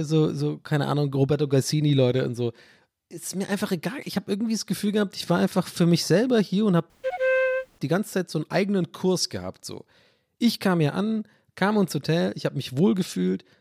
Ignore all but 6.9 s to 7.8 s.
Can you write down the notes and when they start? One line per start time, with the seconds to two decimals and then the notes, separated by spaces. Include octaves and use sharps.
7.04 C5
7.11 F#5
7.19 C5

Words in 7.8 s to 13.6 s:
die ganze Zeit so einen eigenen Kurs gehabt. So. Ich kam hier an, kam ins Hotel, ich habe mich wohlgefühlt,